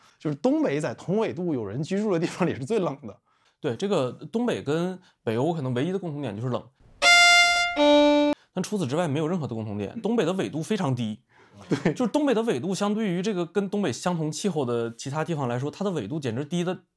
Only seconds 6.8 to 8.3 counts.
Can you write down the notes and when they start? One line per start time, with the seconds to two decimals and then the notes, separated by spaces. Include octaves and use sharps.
7.02 F5
7.77 D4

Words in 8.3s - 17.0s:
但除此之外没有任何的共同点。东北的纬度非常低，对，就是东北的纬度相对于这个跟东北相同气候的其他地方来说，它的纬度简直低的。